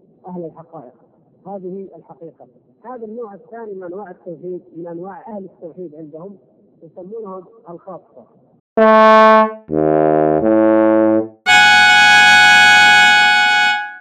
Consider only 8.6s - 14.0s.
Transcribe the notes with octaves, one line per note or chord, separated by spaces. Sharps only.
A3
D#2
A2
F#5 G#5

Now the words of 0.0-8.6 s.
أهل الحقائق. هذه الحقيقة. هذا النوع الثاني من أنواع التوحيد من أنواع أهل التوحيد عندهم يسمونهم الخاصة